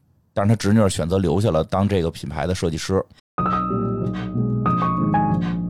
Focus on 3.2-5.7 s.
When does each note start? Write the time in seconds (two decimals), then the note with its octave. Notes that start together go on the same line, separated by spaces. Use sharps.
3.38 B1 D#6
3.46 E6
3.53 D#6
3.70 A#2 G3
4.02 B1
4.34 B2 G#3
4.66 A#1 D#6
4.82 C#6
4.98 G#2 D#3 G#3
5.14 G#5
5.29 A#1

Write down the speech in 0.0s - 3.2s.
但是他侄女儿选择留下了当这个品牌的设计师。